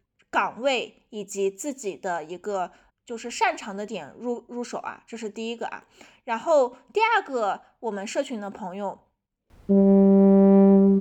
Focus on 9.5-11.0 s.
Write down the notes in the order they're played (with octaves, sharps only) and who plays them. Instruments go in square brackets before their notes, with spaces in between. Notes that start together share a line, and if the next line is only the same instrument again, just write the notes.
[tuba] G3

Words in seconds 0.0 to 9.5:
岗位以及自己的一个就是擅长的点入入手啊，这是第一个啊。然后第二个，我们社群的朋友，